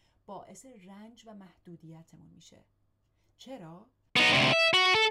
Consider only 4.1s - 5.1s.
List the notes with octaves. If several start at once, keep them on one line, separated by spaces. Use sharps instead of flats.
B3 D#4
D2 C3
E5
F#4
A4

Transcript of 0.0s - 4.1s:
باعث رنج و محدودیتمون میشه. چرا؟